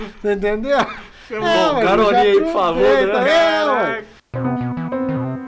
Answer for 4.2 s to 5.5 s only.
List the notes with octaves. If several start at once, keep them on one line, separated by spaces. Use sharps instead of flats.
B2 C4
C3 B3
B2
E3
C4
D#3
B2
C3